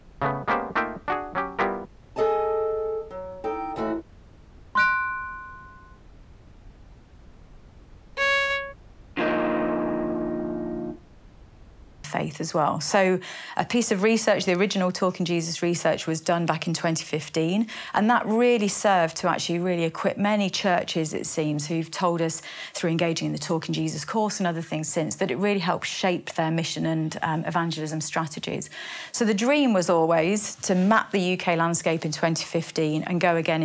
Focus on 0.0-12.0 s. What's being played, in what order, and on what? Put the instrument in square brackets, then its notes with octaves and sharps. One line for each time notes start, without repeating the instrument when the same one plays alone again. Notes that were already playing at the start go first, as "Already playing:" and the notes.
[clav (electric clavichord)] C#3 A3 B3
G#3 A#3 B3 C#4 G4 C5
A3 A#3 D#4 F4 E5 G5
D4 F#4 G#4
F#3 C#4 G4
G3 B3 E4 F4 G4 A#4
[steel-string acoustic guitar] G#4 A4 D#5 G#5 A5
F#3
D#4 A4 G5
D#2 E3 A3 F#4
[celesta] C6 F#6 D7
[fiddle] C#5
[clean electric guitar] D3 F3 A#3 D#4